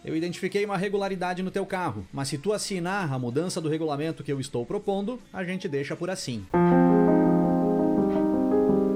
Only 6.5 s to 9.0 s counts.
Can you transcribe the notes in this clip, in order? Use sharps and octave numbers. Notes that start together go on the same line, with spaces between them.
F3
C4
G#3
D#4
F3
C4
G#3
D#4
G3
D#4
C4
G#4
G3